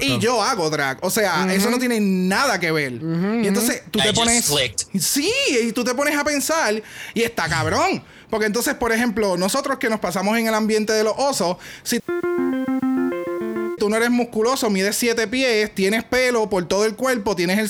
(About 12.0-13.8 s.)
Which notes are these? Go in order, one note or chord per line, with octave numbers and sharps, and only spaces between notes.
F4
F4
C4
C5
C4
C4
F4
C5
F4
A3
F4